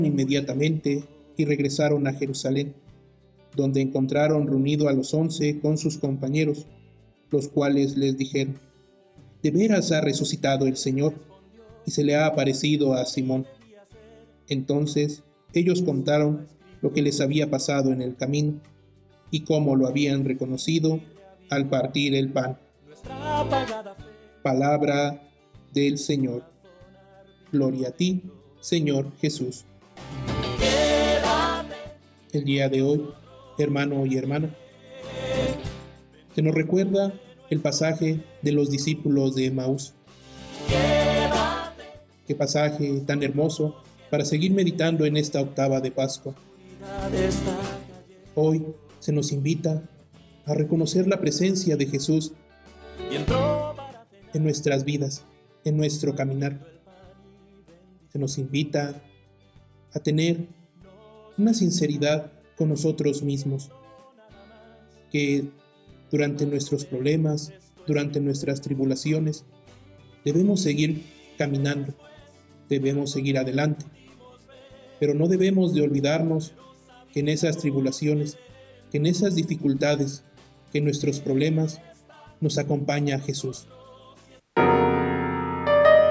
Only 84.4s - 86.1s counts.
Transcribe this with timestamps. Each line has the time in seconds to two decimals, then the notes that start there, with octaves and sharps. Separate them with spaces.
84.57 F2 C#3 F#3 B3 A#4
85.67 D5
85.85 D#5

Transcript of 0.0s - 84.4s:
inmediatamente y regresaron a Jerusalén, donde encontraron reunido a los once con sus compañeros, los cuales les dijeron, de veras ha resucitado el Señor y se le ha aparecido a Simón. Entonces ellos contaron lo que les había pasado en el camino y cómo lo habían reconocido al partir el pan. Palabra del Señor. Gloria a ti, Señor Jesús. el día de hoy, hermano y hermana, que nos recuerda el pasaje de los discípulos de Maús. Qué pasaje tan hermoso para seguir meditando en esta octava de Pascua. Hoy se nos invita a reconocer la presencia de Jesús en nuestras vidas, en nuestro caminar. Se nos invita a tener una sinceridad con nosotros mismos, que durante nuestros problemas, durante nuestras tribulaciones, debemos seguir caminando, debemos seguir adelante, pero no debemos de olvidarnos que en esas tribulaciones, que en esas dificultades, que en nuestros problemas, nos acompaña Jesús.